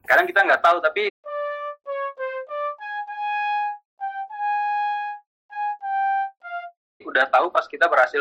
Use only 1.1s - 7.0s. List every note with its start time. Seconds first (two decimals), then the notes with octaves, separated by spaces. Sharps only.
1.27 D5
1.88 C#5
2.19 C5
2.49 D5
2.80 G#5
3.09 G#5
4.01 G5
4.31 G#5
5.51 G#5
5.83 G5
6.43 F5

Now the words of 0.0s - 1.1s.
kadang kita nggak tahu tapi